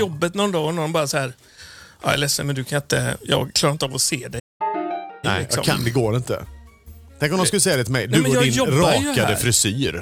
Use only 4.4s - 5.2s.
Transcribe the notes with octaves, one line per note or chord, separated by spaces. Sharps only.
G#4 D#5 A5
D#4 F4 F#4
G5
A#4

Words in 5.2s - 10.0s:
Nej, liksom. jag kan, det går inte. Tänk om de skulle säga det till mig. Nej, Du men och jag din jobbar ju rakade här. frisyr.